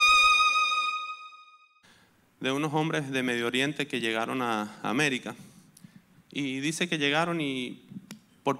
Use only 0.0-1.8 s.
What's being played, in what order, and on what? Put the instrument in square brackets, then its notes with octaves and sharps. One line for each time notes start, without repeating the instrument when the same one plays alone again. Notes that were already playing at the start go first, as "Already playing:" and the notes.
Already playing: [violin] D#6